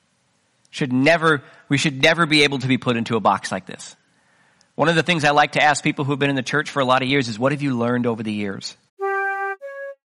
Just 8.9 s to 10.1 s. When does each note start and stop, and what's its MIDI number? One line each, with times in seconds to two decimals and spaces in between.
8.98 9.52 67
9.62 9.88 73